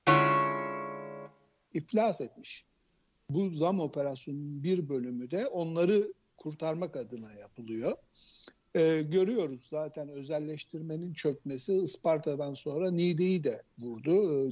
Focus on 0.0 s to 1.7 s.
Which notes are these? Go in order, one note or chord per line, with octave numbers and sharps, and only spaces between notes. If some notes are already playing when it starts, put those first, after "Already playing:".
D3 G#3 C#4 E4 F4 C#5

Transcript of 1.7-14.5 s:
iflas etmiş. Bu zam operasyonunun bir bölümü de onları kurtarmak adına yapılıyor. Görüyoruz zaten özelleştirmenin çökmesi Isparta'dan sonra Niğde'yi de vurdu.